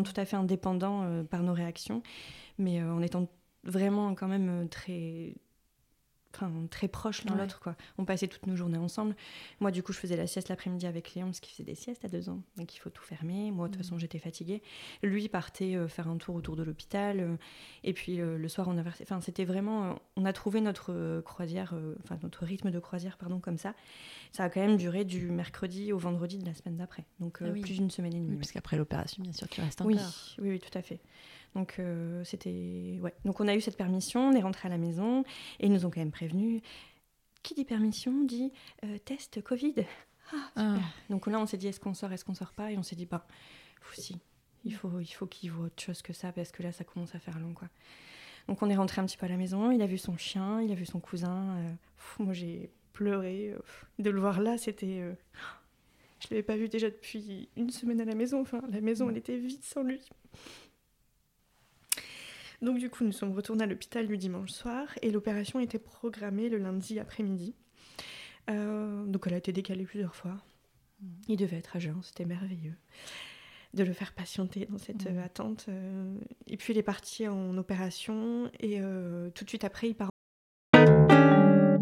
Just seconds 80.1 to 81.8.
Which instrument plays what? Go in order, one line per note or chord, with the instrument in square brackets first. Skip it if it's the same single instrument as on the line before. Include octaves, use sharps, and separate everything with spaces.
[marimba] D#3 A4 [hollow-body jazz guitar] B3 D#4 A#4
[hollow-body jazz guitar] D2
C#4 D4 G4
[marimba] G3 G#3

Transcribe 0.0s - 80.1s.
tout à fait indépendants euh, par nos réactions, mais euh, en étant vraiment quand même très enfin très proches l'un Ouais. l'autre quoi. On passait toutes nos journées ensemble. Moi du coup je faisais la sieste l'après-midi avec Léon parce qu'il faisait des siestes à deux ans, donc il faut tout fermer. Moi de toute Mhm. façon j'étais fatiguée. Lui partait euh, faire un tour autour de l'hôpital euh, et puis euh, le soir on avait, enfin c'était vraiment, on a trouvé notre croisière, enfin notre rythme de croisière pardon comme ça. Ça a quand même duré du mercredi au vendredi de la semaine d'après, donc Ah oui. plus d'une semaine et demie. Oui, parce qu'après l'opération, bien sûr, tu restes encore. Oui, oui, oui, tout à fait. Donc euh, c'était, ouais. Donc on a eu cette permission, on est rentré à la maison et ils nous ont quand même prévenu. Qui dit permission dit euh, test Covid. Ah, Ah. Donc là on s'est dit est-ce qu'on sort, est-ce qu'on sort pas et on s'est dit bah si, il faut, il faut qu'il voit autre chose que ça parce que là ça commence à faire long quoi. Donc on est rentré un petit peu à la maison, il a vu son chien, il a vu son cousin. euh, pff, moi j'ai pleuré de le voir là, c'était. je l'avais pas vu déjà depuis une semaine à la maison. Enfin, la maison, elle était vide sans lui. Donc du coup, nous sommes retournés à l'hôpital le dimanche soir et l'opération était programmée le lundi après-midi. Euh, donc elle a été décalée plusieurs fois. Il devait être à jeun, c'était merveilleux de le faire patienter dans cette Mhm. euh, attente. euh. Et puis il est parti en opération et euh, tout de suite après, il part